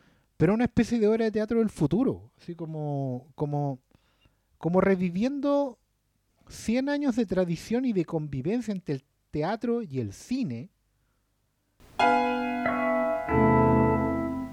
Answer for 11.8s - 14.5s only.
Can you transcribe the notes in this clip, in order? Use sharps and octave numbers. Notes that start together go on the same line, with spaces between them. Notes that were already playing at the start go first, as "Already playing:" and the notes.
B3 D4 B4 F5 G#5
E5 C#6
E2 C3 A3 C#4 E4 A4 A5
C4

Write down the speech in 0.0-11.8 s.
pero una especie de obra de teatro del futuro, así como, como, como reviviendo 100 años de tradición y de convivencia entre el teatro y el cine,